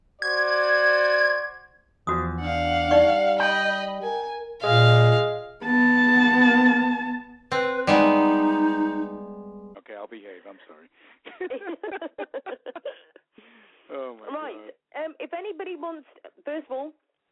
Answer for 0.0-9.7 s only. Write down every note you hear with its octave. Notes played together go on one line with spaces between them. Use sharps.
F#4 C5 D5 G#6
E2 F3 F#4 D#6
D4 F5 F#5
G3 D#4 D5 C#6
D#5 G5 B5
A#4 G#5
A#2 G#3 F5
B3 A5
C4 B4
G3 G#3 B3 D#4